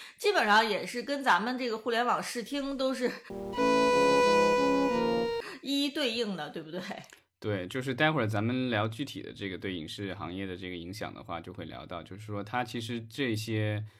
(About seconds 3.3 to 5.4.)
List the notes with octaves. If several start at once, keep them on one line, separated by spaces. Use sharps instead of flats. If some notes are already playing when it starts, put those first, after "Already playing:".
Already playing: A#2 G3
E3 A3 C#4 B4
D2 C#3 F3 G#3 C#4
G#2 F3 G#3
F3 G#3 C#4
D#2 C#3 F3 A#3 A#4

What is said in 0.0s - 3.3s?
基本上也是跟咱们这个互联网视听都是